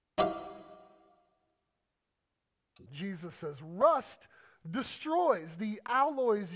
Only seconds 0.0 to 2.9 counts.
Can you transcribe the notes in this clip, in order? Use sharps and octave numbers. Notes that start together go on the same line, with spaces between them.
D#4 E4 F#4 G4 E5 F5